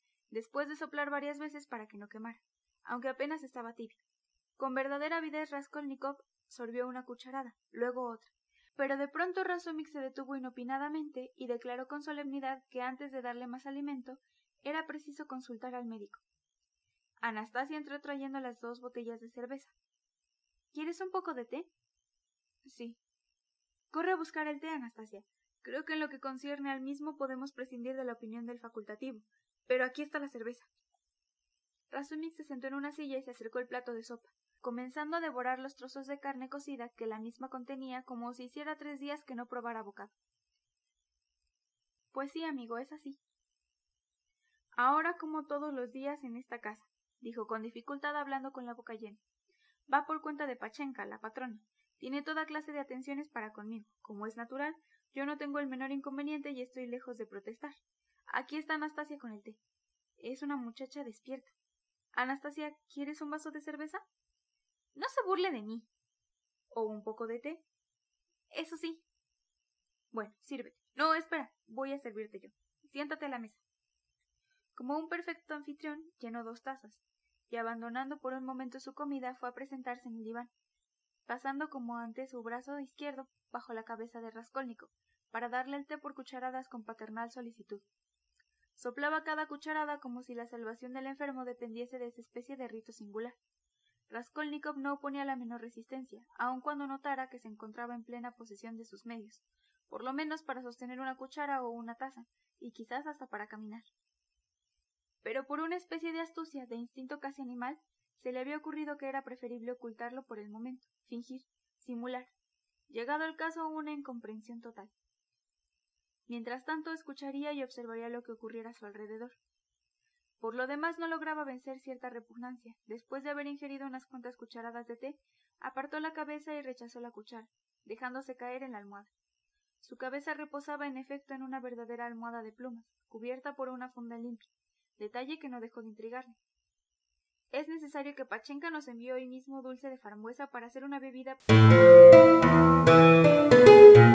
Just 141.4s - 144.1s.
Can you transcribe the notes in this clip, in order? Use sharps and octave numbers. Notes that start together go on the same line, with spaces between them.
A2
F3
E4
E2
E3
D4
B3
G#4
A#2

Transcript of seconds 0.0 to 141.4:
después de soplar varias veces para que no quemara, aunque apenas estaba tibio. Con verdadera avidez Raskolnikov sorbió una cucharada, luego otra. Pero de pronto Razumik se detuvo inopinadamente y declaró con solemnidad que antes de darle más alimento era preciso consultar al médico. Anastasia entró trayendo las dos botellas de cerveza. ¿Quieres un poco de té? Sí. Corre a buscar el té, Anastasia. Creo que en lo que concierne al mismo podemos prescindir de la opinión del facultativo, pero aquí está la cerveza. Razumik se sentó en una silla y se acercó el plato de sopa, comenzando a devorar los trozos de carne cocida que la misma contenía como si hiciera tres días que no probara bocado. Pues sí, amigo, es así. Ahora como todos los días en esta casa, dijo con dificultad hablando con la boca llena. Va por cuenta de Pachenka, la patrona. Tiene toda clase de atenciones para conmigo. Como es natural, yo no tengo el menor inconveniente y estoy lejos de protestar. Aquí está Anastasia con el té. Es una muchacha despierta. Anastasia, ¿quieres un vaso de cerveza? No se burle de mí. ¿O un poco de té? Eso sí. Bueno, sírvete. No, espera, voy a servirte yo. siéntate a la mesa. Como un perfecto anfitrión, llenó dos tazas, y abandonando por un momento su comida, fue a presentarse en el diván, pasando como antes su brazo izquierdo bajo la cabeza de Raskolnikov, para darle el té por cucharadas con paternal solicitud. Soplaba cada cucharada como si la salvación del enfermo dependiese de esa especie de rito singular. Raskolnikov no oponía la menor resistencia, aun cuando notara que se encontraba en plena posesión de sus medios, por lo menos para sostener una cuchara o una taza, y quizás hasta para caminar. Pero por una especie de astucia, de instinto casi animal, se le había ocurrido que era preferible ocultarlo por el momento, fingir, simular, llegado el caso una incomprensión total. Mientras tanto escucharía y observaría lo que ocurriera a su alrededor. Por lo demás no lograba vencer cierta repugnancia. Después de haber ingerido unas cuantas cucharadas de té, apartó la cabeza y rechazó la cuchara, dejándose caer en la almohada. Su cabeza reposaba en efecto en una verdadera almohada de plumas, cubierta por una funda limpia, detalle que no dejó de intrigarle. Es necesario que Pachenka nos envíe hoy mismo dulce de frambuesa para hacer una bebida